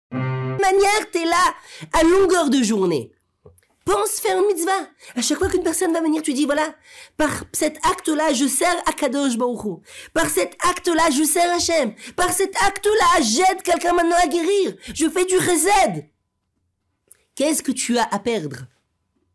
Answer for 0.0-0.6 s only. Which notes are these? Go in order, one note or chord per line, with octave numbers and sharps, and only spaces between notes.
C3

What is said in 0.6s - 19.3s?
manières t'es là à longueur de journée pense faire une mitzvah. À chaque fois qu'une personne va venir, tu dis, voilà, par cet acte-là, je sers Akadosh Baruch Par cet acte-là, je sers Hachem. Par cet acte-là, j'aide quelqu'un maintenant à guérir. Je fais du resed. Qu'est-ce que tu as à perdre?